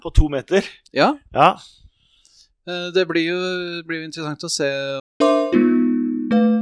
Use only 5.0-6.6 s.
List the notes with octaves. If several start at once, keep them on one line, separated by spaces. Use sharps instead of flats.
D4 A#4 C5 E5 C6 D6
G#3 B3 D#4 F4
A3 B4 F5